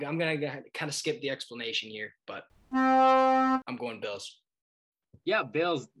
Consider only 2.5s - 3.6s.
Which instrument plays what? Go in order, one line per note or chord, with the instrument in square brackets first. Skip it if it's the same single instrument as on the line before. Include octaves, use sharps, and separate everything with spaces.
[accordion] C4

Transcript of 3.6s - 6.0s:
I'm going Bills. Yeah, Bills.